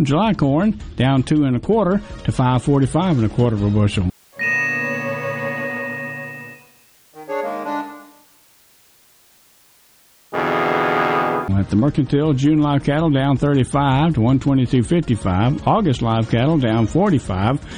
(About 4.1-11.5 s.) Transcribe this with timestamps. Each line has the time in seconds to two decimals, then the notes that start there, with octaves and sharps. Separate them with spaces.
4.39 A#2 D3 B3 C#5 A#6 D#7 E7
7.14 D#3
7.28 D4 G#4 C#5
7.43 D#3 G#3 A#3
7.65 D3 G#3 D4
10.34 F2 B2 D3 E3 G#4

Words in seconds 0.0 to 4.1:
July corn down two and a quarter to 545 and a quarter per bushel.